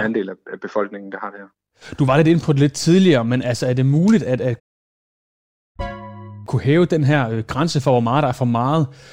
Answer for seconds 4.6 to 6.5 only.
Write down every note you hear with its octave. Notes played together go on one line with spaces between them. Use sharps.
G#2 F4 C#5 B5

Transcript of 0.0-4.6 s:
andel af befolkningen, der har det her. Du var lidt inde på det lidt tidligere, men altså er det muligt at, at